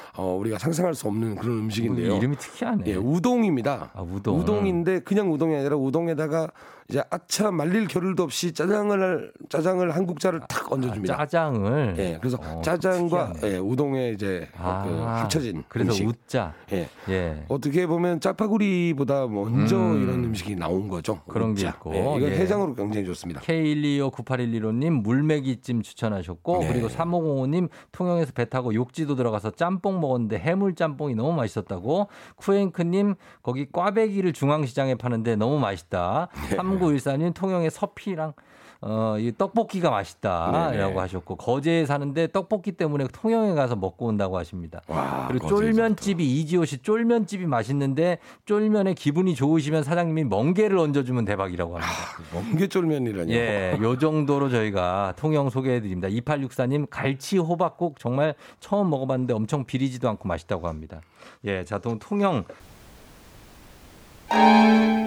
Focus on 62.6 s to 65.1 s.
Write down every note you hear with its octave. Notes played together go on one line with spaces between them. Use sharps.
D3 A3 G#4 A4 G5 G#5 A#5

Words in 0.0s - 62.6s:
어, 우리가 상상할 수 없는 그런 음식인데요. 이름이 특이하네. 예, 우동입니다. 아, 우동. 인데 그냥 우동이 아니라 우동에다가 이제 아차 말릴 겨를도 없이 짜장을 짜장을 한 국자를 탁 얹어줍니다. 짜장을. 예, 그래서 어, 짜장과 특이하네. 예, 우동에 이제 아, 그 합쳐진 그래서 음식. 웃자. 예. 예. 어떻게 보면 짜파구리보다 먼저 음. 이런 음식이 나온 거죠. 그런 게 웃자. 있고. 예, 이건 예. 해장으로 굉장히 좋습니다. K1259811호 님 물메기찜 추천하셨고 네. 그리고 3505님 통영에서 배 타고 욕지도 들어가서 짬뽕 먹었는데 해물 짬뽕이 너무 맛있었다고 쿠엔크님 거기 꽈배기를 중앙시장에 파는데 너무 맛있다. 네. 3914님 통영의 서피랑 어, 이 떡볶이가 맛있다라고 네네. 하셨고 거제에 사는데 떡볶이 때문에 통영에 가서 먹고 온다고 하십니다. 와, 그리고. 쫄면집이 이지호 씨 쫄면집이 맛있는데 쫄면에 기분이 좋으시면 사장님이 멍게를 얹어주면 대박이라고 합니다. 멍게 쫄면이라뇨. 예, 요 정도로 저희가 통영 소개해드립니다. 2864님, 갈치 호박국 정말 처음 먹어봤는데 엄청 비리지도 않고 맛있다고 합니다. 예, 자, 동- 통영,